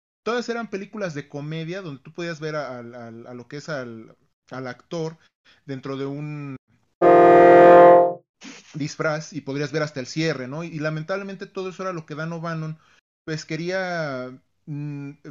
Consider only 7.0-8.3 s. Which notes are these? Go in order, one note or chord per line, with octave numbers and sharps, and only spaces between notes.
C3 D#3 F3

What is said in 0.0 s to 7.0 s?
todas eran películas de comedia donde tú podías ver a, lo que es al, al actor dentro de un